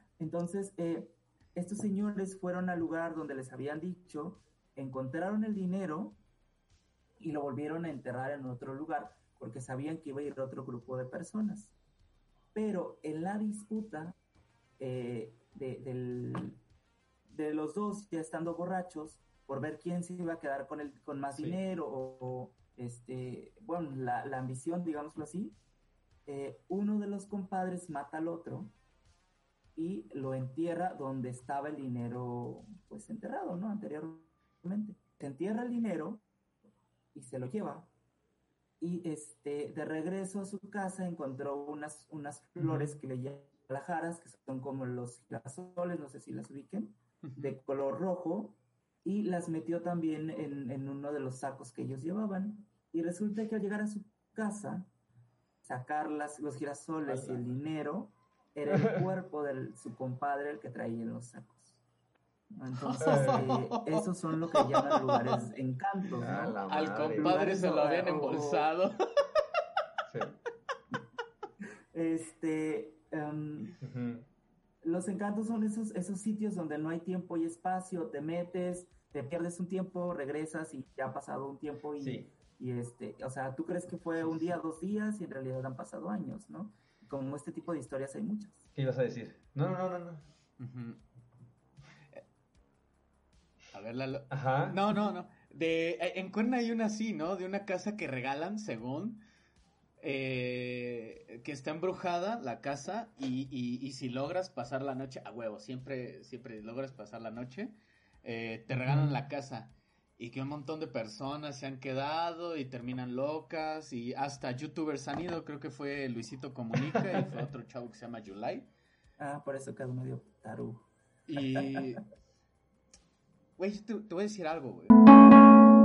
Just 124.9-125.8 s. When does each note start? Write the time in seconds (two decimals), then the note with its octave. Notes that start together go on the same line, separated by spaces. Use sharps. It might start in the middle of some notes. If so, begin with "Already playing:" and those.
Already playing: A3 B3
125.07 C#4
125.31 C#4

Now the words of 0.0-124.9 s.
Entonces, eh, estos señores fueron al lugar donde les habían dicho, encontraron el dinero y lo volvieron a enterrar en otro lugar porque sabían que iba a ir otro grupo de personas. Pero en la disputa eh, de, del- de los dos ya estando borrachos por ver quién se iba a quedar con el con más Sí. dinero o, o, este bueno la, la ambición digámoslo así eh, uno de los compadres mata al otro y lo entierra donde estaba el dinero pues enterrado no anteriormente. Se entierra el dinero y se lo lleva. Y este de regreso a su casa encontró unas unas flores que le llaman que son como los girasoles no sé si las ubiquen de color rojo y las metió también en, en uno de los sacos que ellos llevaban. Y resulta que al llegar a su casa, sacar las, los girasoles y el dinero, era el cuerpo de su compadre el que traía en los sacos. Entonces, eh, esos son lo que llaman lugares encantos, ¿no? Al madre. compadre se lo habían embolsado. Sí. Este, em. Los encantos son esos, esos sitios donde no hay tiempo y espacio, te metes, te pierdes un tiempo, regresas y ya ha pasado un tiempo y, Sí. y este, o sea, tú crees que fue un día, dos días y en realidad han pasado años, ¿no? Como este tipo de historias hay muchas. ¿Qué ibas a decir? No, no, no, no. no. Ujú. A ver, Lalo. Ajá. No, no, no. De, en Cuerna hay una así, ¿no? De una casa que regalan, según, eh, que está embrujada la casa y, y, y si logras pasar la noche, a huevo, siempre, siempre logras pasar la noche, eh, te regalan la casa. Y que un montón de personas se han quedado y terminan locas y hasta youtubers han ido, creo que fue Luisito Comunica y fue otro chavo que se llama Yulai. Ah, por eso quedó medio tarugo. Y. Güey, te, te voy a decir algo, güey.